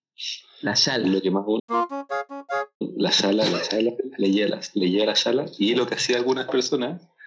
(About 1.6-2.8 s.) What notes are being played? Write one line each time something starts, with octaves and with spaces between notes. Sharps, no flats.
A#3 F4
C#4
G#4 C#5 F5
C#4
G#4 C#5 F5